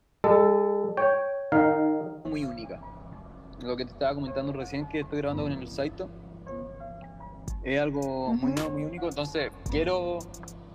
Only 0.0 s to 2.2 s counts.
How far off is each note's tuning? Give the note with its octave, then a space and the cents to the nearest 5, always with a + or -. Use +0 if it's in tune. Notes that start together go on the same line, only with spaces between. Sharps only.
G#3 -40 A4 +0
C#5 +0 G5 +0
D#3 -20 D#4 +0 F5 +0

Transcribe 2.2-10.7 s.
muy única. Lo que te estaba comentando recién que estoy grabando con el Saito es algo muy nuevo, muy único. Entonces, quiero.